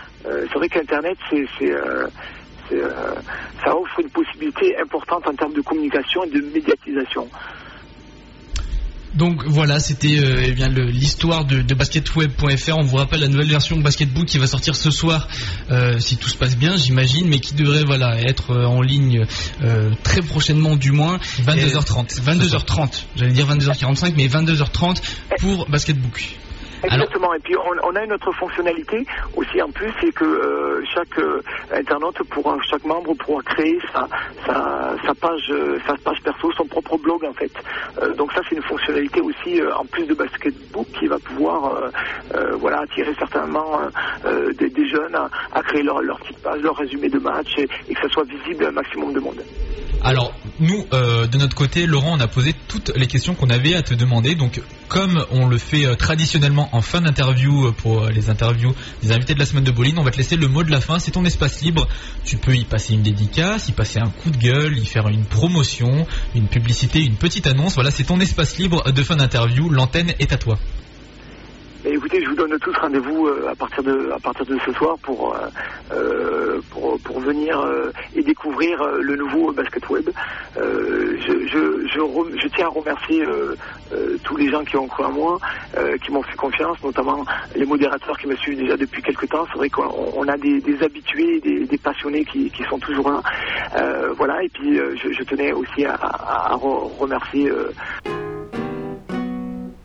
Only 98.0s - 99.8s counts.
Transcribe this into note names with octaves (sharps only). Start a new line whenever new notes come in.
G#2 D#3 G#3 F4 G#4
C3 D#3 E3 G3 A#3 B3
F#3 B3 F#4